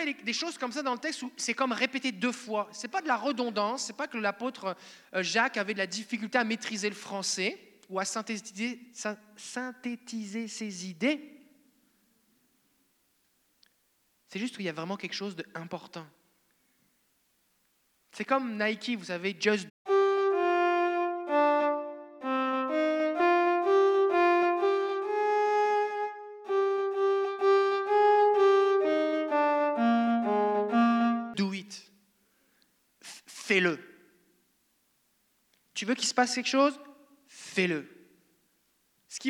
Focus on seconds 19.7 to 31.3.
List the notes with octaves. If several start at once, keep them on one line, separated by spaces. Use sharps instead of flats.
G4
F4
D4
C4
D#4
F4
G4
F4
G4
G#4
G4
G4
G4
G#4
G4
D#4
D4
A#3
G#3
A#3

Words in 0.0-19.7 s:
il y a des choses comme ça dans le texte où c'est comme répété deux fois. Ce n'est pas de la redondance, ce n'est pas que l'apôtre euh, Jacques avait de la difficulté à maîtriser le français ou à synthétiser, synthétiser ses idées. C'est juste qu'il y a vraiment quelque chose d'important. C'est comme Nike, vous savez, just